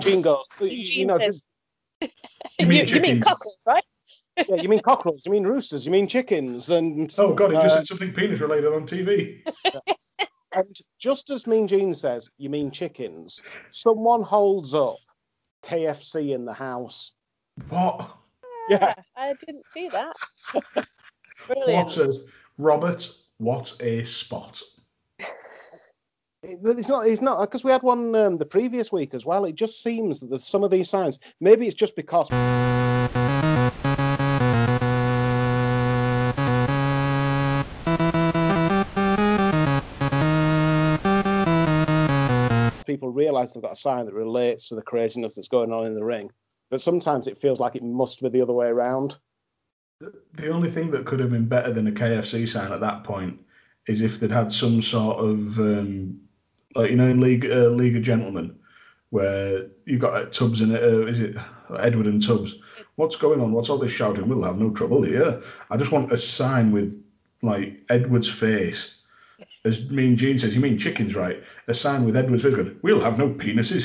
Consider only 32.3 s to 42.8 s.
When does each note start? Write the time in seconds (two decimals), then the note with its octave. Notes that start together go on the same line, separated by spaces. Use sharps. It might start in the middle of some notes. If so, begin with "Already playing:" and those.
32.32 B2
33.15 B2
33.28 C#3
33.43 D#3
33.56 B2
33.84 C#3
33.98 C#3
34.19 C#3
34.40 B2
34.53 A#2
34.67 B2
34.81 B2
36.38 C#3
36.47 B2
36.68 C#3
37.87 E3
38.00 E3
38.14 E3
38.34 E3
38.49 G3
38.55 E3
38.70 G3
38.97 G3
39.18 G#3
39.38 G3
39.53 D#3
39.66 C#3
40.01 C#3
40.12 C#3
40.21 D#3
41.05 G3
41.25 G3
41.46 E3
41.67 D#3
41.88 D#3
42.09 C#3
42.29 B2
42.50 A#2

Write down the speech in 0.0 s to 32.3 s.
Gene girls. you, you know, says- just, You mean you, you mean cockles, right? yeah, you mean cockerels, you mean roosters, you mean chickens, and Oh god, it just uh, said something penis related on TV. and just as Mean Gene says, you mean chickens. Someone holds up KFC in the house. What? Yeah. I didn't see that. Brilliant. What says Robert? What a spot! It- It's not. It's not because we had one um, the previous week as well. It just seems that there's some of these signs. Maybe it's just because